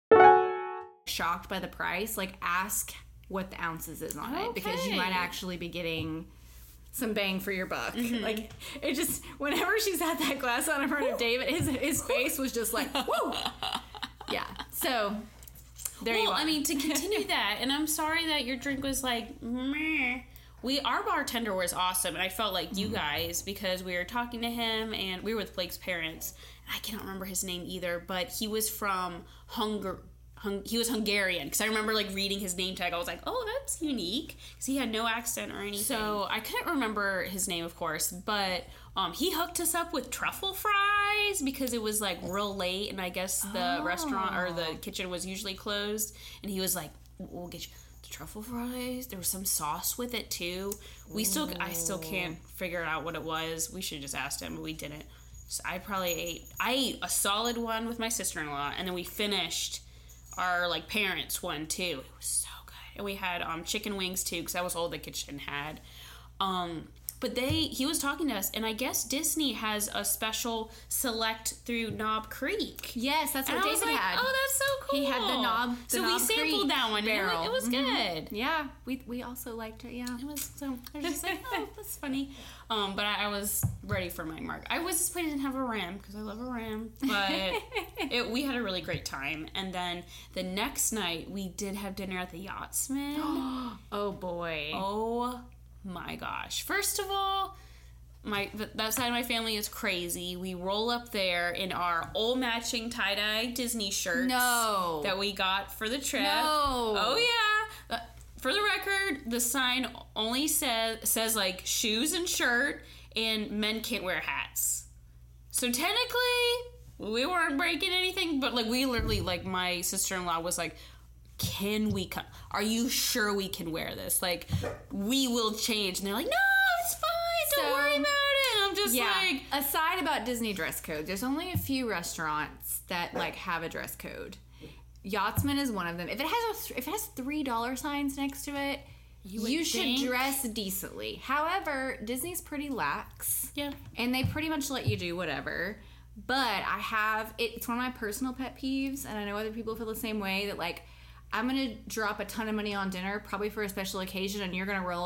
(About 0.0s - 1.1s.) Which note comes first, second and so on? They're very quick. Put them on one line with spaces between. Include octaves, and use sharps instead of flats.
A4 F#4 F#5 G#5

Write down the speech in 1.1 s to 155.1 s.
shocked by the price. Like ask what the ounces is on it because you might actually be getting some bang for your buck. Like it just whenever she's had that glass on in front of David, his his face was just like whoa. Yeah. So there you go. Well, are. I mean, to continue that, and I'm sorry that your drink was like meh. We our bartender was awesome, and I felt like Mm-hmm. you guys because we were talking to him, and we were with Blake's parents. And I cannot remember his name either, but he was from Hungary. Hung- he was Hungarian because I remember like reading his name tag. I was like, "Oh, that's unique," because he had no accent or anything. So I couldn't remember his name, of course, but um, he hooked us up with truffle fries because it was like real late, and I guess the restaurant or the kitchen was usually closed. And he was like, "We'll get you." the Truffle fries. There was some sauce with it too. We still, I still can't figure out what it was. We should have just asked him, but we didn't. So I probably ate. I ate a solid one with my sister in law, and then we finished our like parents one too. It was so good, and we had um chicken wings too because that was all the kitchen had. Um, but they he was talking to us, and I guess Disney has a special select through Knob Creek. yes, that's what And I was David like, had. oh, that's so cool. He had the knob- the so we sampled Creek that one. and it wa- barrel. It was Mhm. good. yeah, we we also liked it. Yeah. It was so. I was just like, oh, that's funny. Um, but I, I was ready for my mark. I was disappointed I didn't have a ram because I love a ram. But it, we had a really great time. And then the next night we did have dinner at the Yachtsman. Oh boy. oh my gosh! First of all. My that side of my family is crazy. We roll up there in our all matching tie dye Disney shirts. No. that we got for the trip. No. Oh yeah. Uh, For the record, the sign only says says like shoes and shirt, and men can't wear hats. So technically, we weren't breaking anything, but like we literally like my sister in law was like. Can we come? Are you sure we can wear this? Like, we will change. And they're like, no, it's fine. Don't So- worry about it. I'm just Yeah. like, Aside about Disney dress code, there's only a few restaurants that like have a dress code. Yachtsman is one of them. If it has a if it has three dollar signs next to it, you, would should think- dress decently. However, Disney's pretty lax. yeah. and they pretty much let you do whatever. But I have it, it's one of my personal pet peeves, and I know other people feel the same way. That like I'm gonna drop a ton of money on dinner, probably for a special occasion, and you're gonna roll